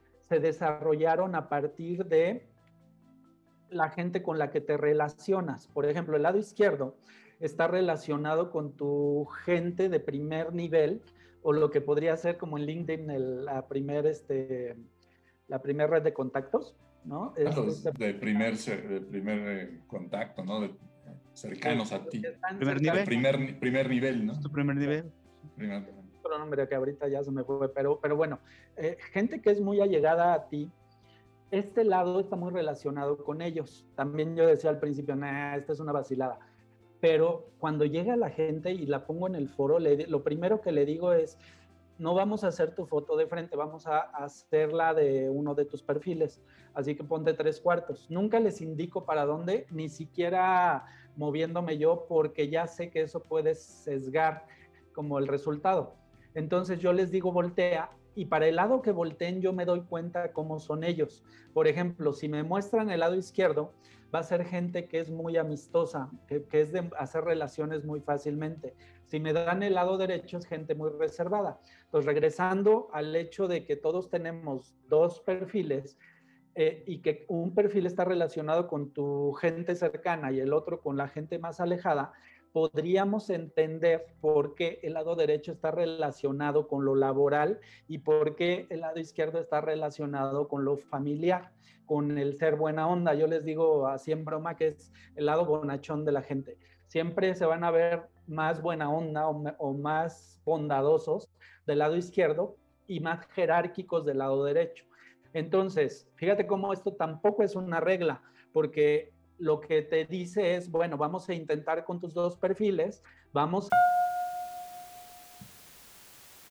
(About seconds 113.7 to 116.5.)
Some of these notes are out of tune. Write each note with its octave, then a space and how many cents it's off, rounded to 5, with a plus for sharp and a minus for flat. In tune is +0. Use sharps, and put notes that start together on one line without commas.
F5 +40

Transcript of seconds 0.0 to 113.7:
se desarrollaron a partir de la gente con la que te relacionas. Por ejemplo, el lado izquierdo está relacionado con tu gente de primer nivel o lo que podría ser como en LinkedIn la primer este la primera red de contactos, ¿no? Este de primer de primer eh, contacto, ¿no? cercanos a ti. Primer nivel. Primer, primer nivel, ¿no? Tu primer nivel. Primer nivel nombre que ahorita ya se me fue, pero, pero bueno, eh, gente que es muy allegada a ti, este lado está muy relacionado con ellos. También yo decía al principio, nah, esta es una vacilada. Pero cuando llega la gente y la pongo en el foro, lo primero que le digo es, no vamos a hacer tu foto de frente, vamos a hacerla de uno de tus perfiles. Así que ponte tres cuartos. Nunca les indico para dónde, ni siquiera moviéndome yo, porque ya sé que eso puede sesgar como el resultado. Entonces yo les digo voltea y para el lado que volteen yo me doy cuenta cómo son ellos. Por ejemplo, si me muestran el lado izquierdo, va a ser gente que es muy amistosa, que, es de hacer relaciones muy fácilmente. Si me dan el lado derecho, es gente muy reservada. Entonces, regresando al hecho de que todos tenemos dos perfiles, eh, y que un perfil está relacionado con tu gente cercana y el otro con la gente más alejada, podríamos entender por qué el lado derecho está relacionado con lo laboral y por qué el lado izquierdo está relacionado con lo familiar, con el ser buena onda. Yo les digo así en broma que es el lado bonachón de la gente. Siempre se van a ver más buena onda o, más bondadosos del lado izquierdo y más jerárquicos del lado derecho. Entonces, fíjate cómo esto tampoco es una regla, porque lo que te dice es, bueno, vamos a intentar con tus dos perfiles, vamos